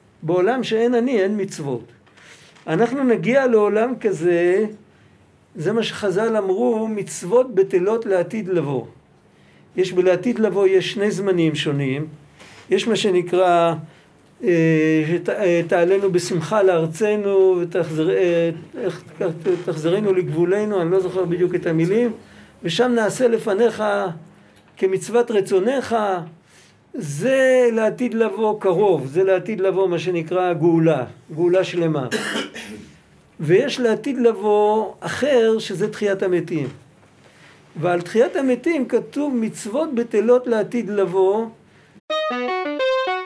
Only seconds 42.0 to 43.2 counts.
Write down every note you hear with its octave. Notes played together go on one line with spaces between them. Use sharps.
D#5
B3
F#4
D4
C5
F#4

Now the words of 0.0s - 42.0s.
בעולם שאין אני אין מצוות. אנחנו נגיע לעולם כזה, זה מה שחז"ל אמרו, מצוות בטלות לעתיד לבוא. יש בלעתיד לבוא, יש שני זמנים שונים. יש מה שנקרא אה, תעלנו בשמחה לארצנו ותחזרנו לגבולנו, אני לא זוכר בדיוק את המילים, ושם נעשה לפניך כמצוות רצונך, זה לעתיד לבוא קרוב, זה לעתיד לבוא מה שנקרא גאולה, גאולה שלמה. ויש לעתיד לבוא אחר שזה תחיית המתים. ועל תחיית המתים כתוב מצוות בטלות לעתיד לבוא